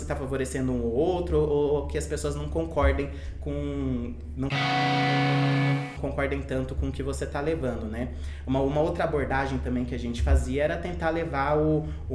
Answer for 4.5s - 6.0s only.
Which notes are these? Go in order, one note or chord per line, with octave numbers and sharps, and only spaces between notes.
C#3 B3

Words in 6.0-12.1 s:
concordem tanto com o que você está levando, né? Uma, uma outra abordagem também que a gente fazia era tentar levar o, um,